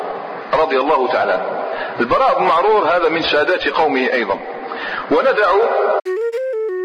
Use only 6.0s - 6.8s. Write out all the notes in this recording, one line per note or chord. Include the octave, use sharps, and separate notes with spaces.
F#4
A4
A#4
A#4
C5
A4
F#4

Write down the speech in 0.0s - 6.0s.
رضي الله تعالى البراء بن معرور هذا من سادات قومه أيضا. وندع